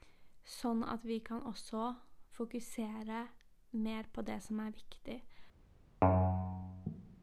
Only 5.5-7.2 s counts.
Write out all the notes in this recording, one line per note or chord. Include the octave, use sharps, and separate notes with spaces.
F#2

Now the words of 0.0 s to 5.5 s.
sånn at vi kan også fokusere mer på det som er viktig,